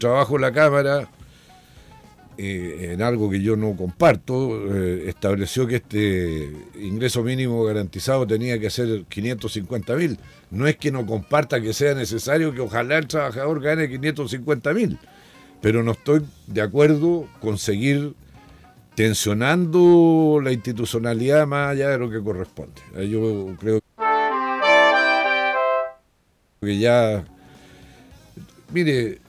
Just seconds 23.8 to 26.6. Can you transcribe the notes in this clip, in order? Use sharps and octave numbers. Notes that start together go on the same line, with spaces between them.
A3 D4 G4 A4
C4 G4
G3 C4 E4 A4 D5
C4 E4 G4 D5 G5
C4 G4 D5 G5
G4 C5 E5